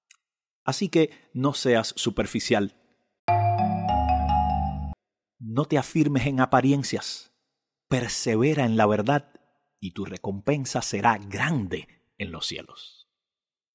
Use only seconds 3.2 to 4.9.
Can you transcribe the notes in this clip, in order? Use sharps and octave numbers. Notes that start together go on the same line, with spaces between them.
G#2 F5
F3 G#3 F#5
D2 G#5
F#5
D3 G3
G#5
D#2 G5